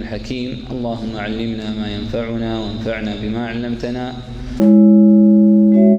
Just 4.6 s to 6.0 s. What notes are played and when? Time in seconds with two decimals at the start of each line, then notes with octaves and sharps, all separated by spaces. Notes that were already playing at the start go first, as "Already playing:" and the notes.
Already playing: G#3 E4 C#5
5.72 G#3 C#4 F#4 C#5 E5